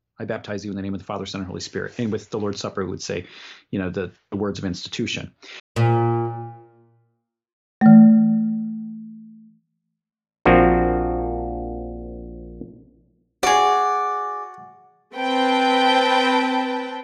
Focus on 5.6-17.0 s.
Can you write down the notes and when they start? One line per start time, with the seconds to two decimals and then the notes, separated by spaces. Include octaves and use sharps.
5.76 A#2
7.81 E3 A3
10.45 A#1 F3 A#3 C4 D4 F#4
13.43 F#4 G#4 D5
15.14 C4 B4 G5 A5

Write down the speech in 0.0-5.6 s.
I baptize you in the name of the Father, Son, and Holy Spirit. And with the Lord's Supper, we would say, you know, the, the words of institution.